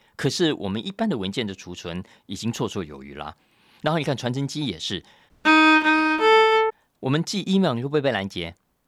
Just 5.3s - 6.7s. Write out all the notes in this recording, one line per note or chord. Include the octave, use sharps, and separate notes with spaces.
D#4
D#4
A4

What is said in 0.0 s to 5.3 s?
可是我们一般的文件的储存已经绰绰有余啦。然后你看传真机也是，